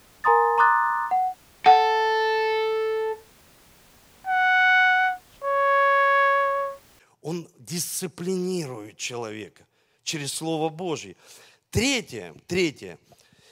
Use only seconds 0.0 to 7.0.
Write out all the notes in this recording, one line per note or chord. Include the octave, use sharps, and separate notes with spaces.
A#4 G#5 A#5 C6 D#6 A6
A#5 C6 D6 D#6 F#6 A6
F#5
A4 F#5
F#5
C#5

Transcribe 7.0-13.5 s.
он дисциплинирует человека через Слово Божье. Третье, третье,